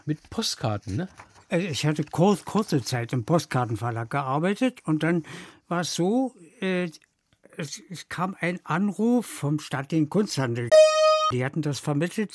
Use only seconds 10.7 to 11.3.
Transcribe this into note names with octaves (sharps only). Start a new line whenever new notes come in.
D#5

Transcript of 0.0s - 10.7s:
mit Postkarten. Ne? Also ich hatte kurz, kurze Zeit im Postkartenverlag gearbeitet und dann war es so, äh, es, es, kam ein Anruf vom staatlichen Kunsthandel.